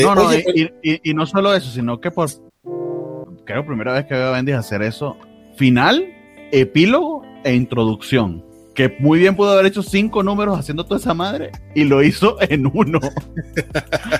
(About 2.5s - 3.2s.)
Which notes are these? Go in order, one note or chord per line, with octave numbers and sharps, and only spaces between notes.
C3 D#3 F4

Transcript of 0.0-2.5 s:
No, no, pues y, no solo eso, sino que por,